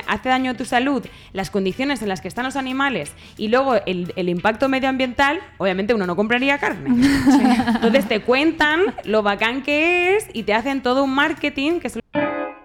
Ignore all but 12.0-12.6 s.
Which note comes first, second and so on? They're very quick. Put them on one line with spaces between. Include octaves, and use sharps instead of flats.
D4 E4 G#4 F#5 C5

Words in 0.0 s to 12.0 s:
hace daño a tu salud, las condiciones en las que están los animales y luego el, el impacto medioambiental, obviamente uno no compraría carne. Entonces te cuentan lo bacán que es y te hacen todo un marketing, que eso